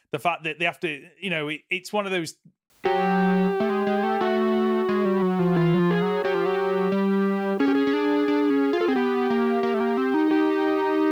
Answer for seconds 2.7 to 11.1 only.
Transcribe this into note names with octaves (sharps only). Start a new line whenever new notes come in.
F#3 G4
A3
G#3
G#3
A3
A3 F#4
G#3
G3
F#3
F3
E3 F4
F#3
F3
G#4
F#3
F#3 G4
F3
F#3
G3
C#4 G#4
G4
G#4
C#4
D4
D4
C#4
F4
A4
C4 G#4
B3 G4
A#3
A#3
A3
A#3
C4
D#4
G4